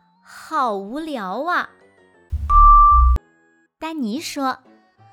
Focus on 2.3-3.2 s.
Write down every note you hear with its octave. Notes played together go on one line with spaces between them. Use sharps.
D2
D1 D6
B1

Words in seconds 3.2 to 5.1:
丹尼说